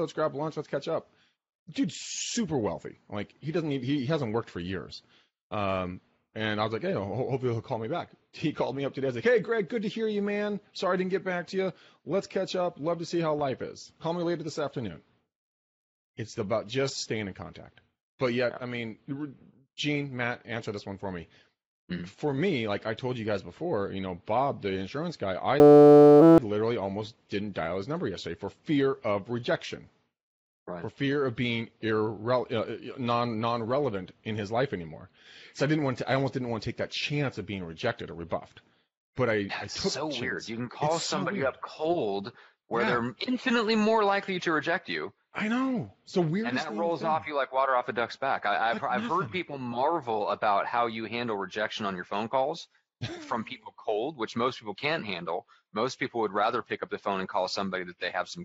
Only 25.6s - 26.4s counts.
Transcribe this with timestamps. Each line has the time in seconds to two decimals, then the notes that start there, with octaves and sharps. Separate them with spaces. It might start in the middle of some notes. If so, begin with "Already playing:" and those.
Already playing: D3
26.22 E3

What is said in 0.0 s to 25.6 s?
Let's grab lunch. Let's catch up. Dude's super wealthy. Like he doesn't need, he, hasn't worked for years. Um, and I was like, hey, hopefully he'll call me back. He called me up today. I was like, hey, Greg, good to hear you, man. Sorry I didn't get back to you. Let's catch up. Love to see how life is. Call me later this afternoon. It's about just staying in contact. But yet, I mean, Gene, Matt, answer this one for me. Mm. For me, like I told you guys before, you know, Bob, the insurance guy, I